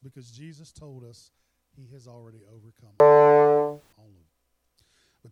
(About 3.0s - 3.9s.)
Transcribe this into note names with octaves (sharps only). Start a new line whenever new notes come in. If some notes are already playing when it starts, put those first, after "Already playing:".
Already playing: D3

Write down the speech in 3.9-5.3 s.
all of it. But